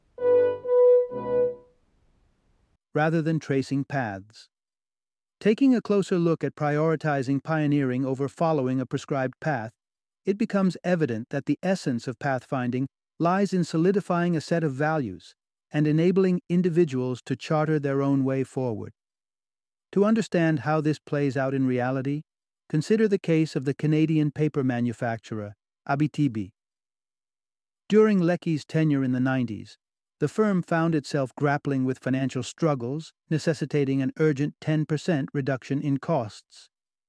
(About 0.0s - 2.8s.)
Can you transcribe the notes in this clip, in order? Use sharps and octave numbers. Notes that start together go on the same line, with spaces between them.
G1 G2 D3 B4
B4
C#2 B2 B4